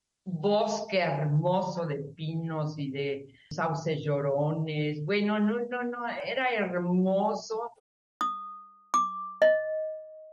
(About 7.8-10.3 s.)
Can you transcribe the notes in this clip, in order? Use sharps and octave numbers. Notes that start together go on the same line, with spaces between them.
D#6
D6
D#5